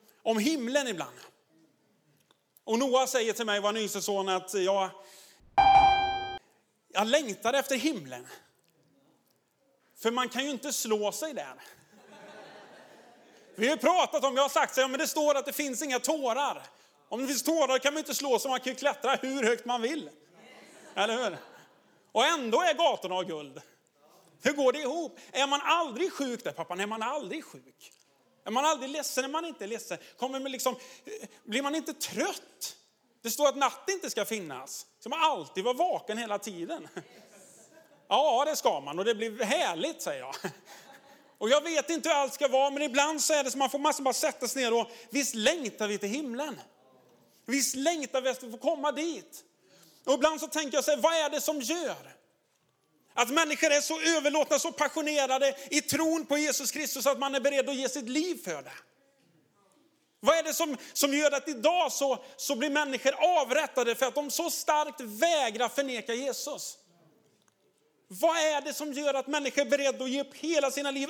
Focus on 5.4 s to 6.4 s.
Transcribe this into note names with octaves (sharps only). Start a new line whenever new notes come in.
G5
G5